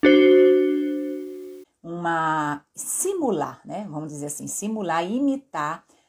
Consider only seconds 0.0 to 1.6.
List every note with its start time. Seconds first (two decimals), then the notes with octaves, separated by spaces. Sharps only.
0.03 D4 F#4 C5